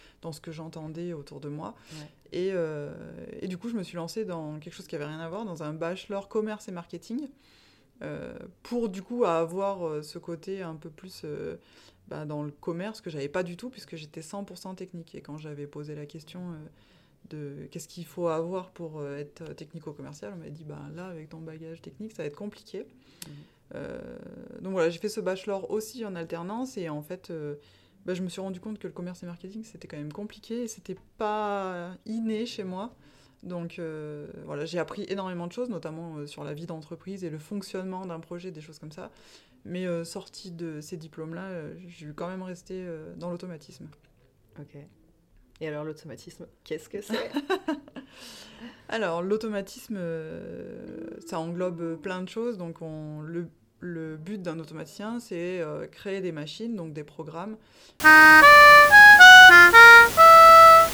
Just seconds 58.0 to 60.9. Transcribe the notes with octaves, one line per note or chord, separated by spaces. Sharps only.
D#4
D5
G#5
F#5
F4
A#4
E5